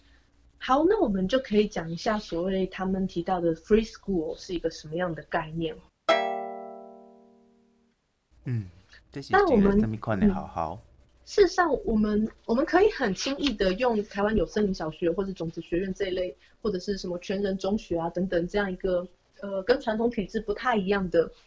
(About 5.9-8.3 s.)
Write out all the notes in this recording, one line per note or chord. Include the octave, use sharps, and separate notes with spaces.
G3 A#3 G4 E5